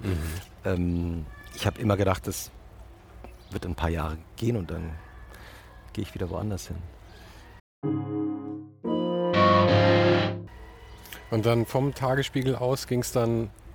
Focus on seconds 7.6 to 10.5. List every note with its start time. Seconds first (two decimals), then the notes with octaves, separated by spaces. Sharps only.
7.83 G#2 C#3 G#4
8.84 F3 A#3 D#4 B5
9.34 G2 B3 E4 D#5 C#6
9.68 G#1 C#2 F#2 G3 D#4 F4 G#6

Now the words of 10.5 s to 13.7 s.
Und dann vom Tagesspiegel aus ging es dann,